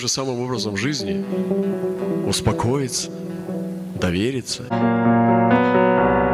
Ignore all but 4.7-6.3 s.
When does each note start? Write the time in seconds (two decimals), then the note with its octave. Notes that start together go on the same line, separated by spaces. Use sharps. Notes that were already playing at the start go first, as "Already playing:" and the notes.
Already playing: A#2 F#3 F5
4.82 A#3
5.05 A#2
5.28 F#3
5.51 B3
5.74 F#3
5.97 C2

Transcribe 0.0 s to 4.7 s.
же самым образом жизни, успокоиться, довериться